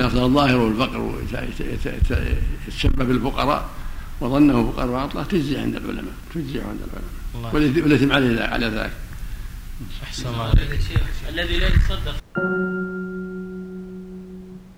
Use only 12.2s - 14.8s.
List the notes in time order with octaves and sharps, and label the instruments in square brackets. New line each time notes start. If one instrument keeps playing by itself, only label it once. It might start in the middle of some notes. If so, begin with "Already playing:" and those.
[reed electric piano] F#3 F#4 F6